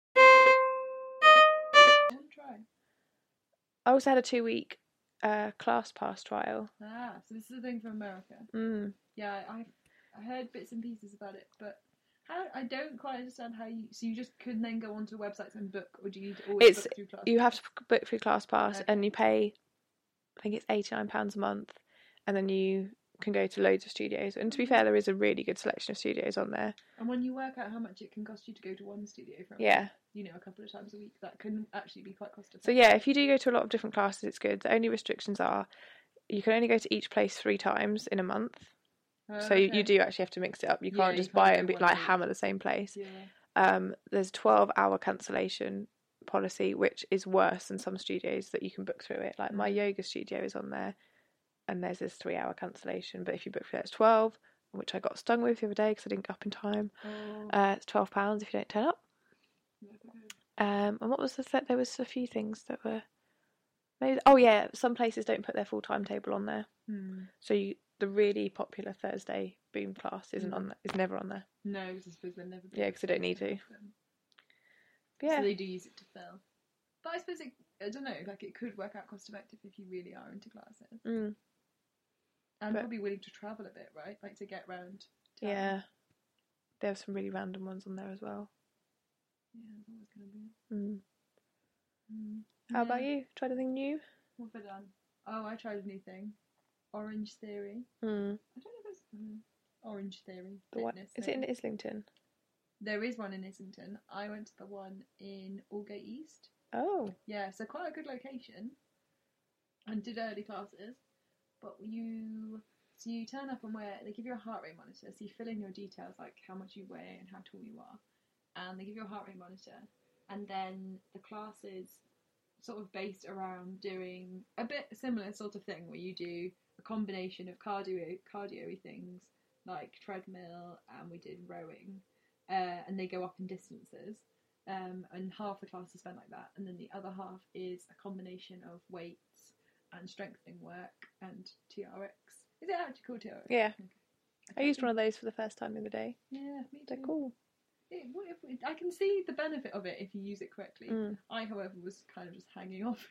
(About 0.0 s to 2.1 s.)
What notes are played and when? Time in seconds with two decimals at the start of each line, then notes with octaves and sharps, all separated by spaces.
0.17 C5
1.22 D#5
1.74 D5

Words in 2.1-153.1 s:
I want to try. I also had a two week uh, ClassPass trial. Ah, so this is a thing from America. Mm. Yeah, I I heard bits and pieces about it, but how I don't quite understand how you. So you just can then go onto websites and book, or do you need to always It's book through class? you have to book through ClassPass, Okay. and you pay. I think it's eighty nine pounds a month, and then you can go to loads of studios. And to be fair, there is a really good selection of studios on there. And when you work out how much it can cost you to go to one studio for Yeah. you know a couple of times a week, that can actually be quite cost effective. So yeah, if you do go to a lot of different classes, it's good. The only restrictions are you can only go to each place three times in a month. Oh, so you, okay. you do actually have to mix it up. You Yeah, can't you just can't buy it and be like hammer the same place. Yeah. Um, there's a 12 hour cancellation policy, which is worse than some studios that you can book through it. Like my yoga studio is on there, and there's this three hour cancellation. But if you book for it, it's 12, which I got stung with the other day because I didn't get up in time. Oh, Uh, it's 12 pounds if you don't turn up. Um, and what was the th- there was a few things that were maybe oh yeah some places don't put their full timetable on there Hmm. so you, the really popular Thursday boom class isn't on is never on there no, 'cause I suppose they'll never. Yeah, because they don't need to. Yeah So they do use it to fill. But I suppose it, I don't know, like it could work out cost effective if you really are into classes. Mm. And But- probably willing to travel a bit, right? Like to get round. town. yeah there were some really random ones on there as well Yeah, there's always going to be. mm. Mm. how about you tried anything new What have I done? Oh, I tried a new thing. Orangetheory. mm. I don't know if it's mm, Orangetheory. the one, fitness is it in thing. Islington There is one in Islington. I went to the one in Aldgate East. oh Yeah, so quite a good location. And did early classes. But you so you turn up and wear they give you a heart rate monitor, so you fill in your details like how much you weigh and how tall you are. And they give you a heart rate monitor. And then the classes sort of based around doing a bit similar sort of thing where you do a combination of cardio cardio things like treadmill and we did rowing. Uh, and they go up in distances um, and half the class is spent like that, and then the other half is a combination of weights and strengthening work and TRX. Is it actually called TRX? Yeah. Okay. I used one of those for the first time in the other day Yeah, me they're too. cool It- what if- I can see the benefit of it if you use it correctly. Mm. I, however, was kind of just hanging off.